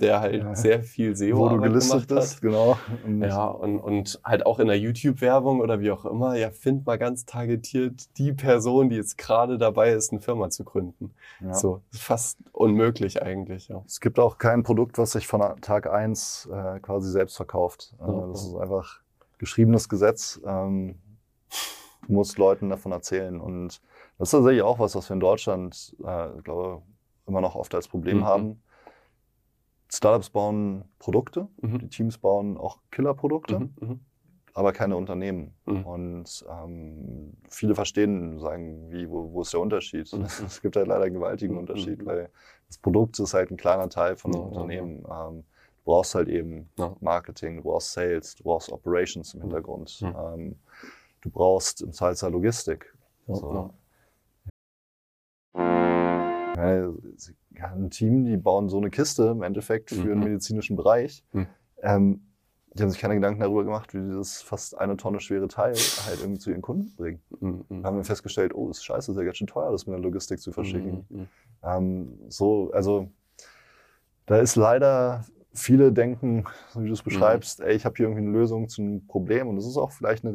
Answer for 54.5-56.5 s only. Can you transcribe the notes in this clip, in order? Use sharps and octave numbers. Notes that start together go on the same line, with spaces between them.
F2 A#3 F4
F4